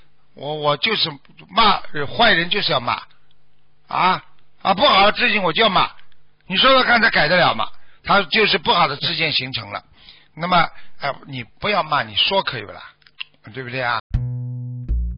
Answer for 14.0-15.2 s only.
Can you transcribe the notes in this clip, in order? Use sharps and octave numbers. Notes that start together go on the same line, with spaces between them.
B2
A#1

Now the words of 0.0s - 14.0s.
我我就是骂坏人就是要骂啊啊不好的事情我就要骂。你说说看，他改得了吗？他就是不好的知见形成了。那么，哎、你不要骂，你说可以不啦？对不对啊？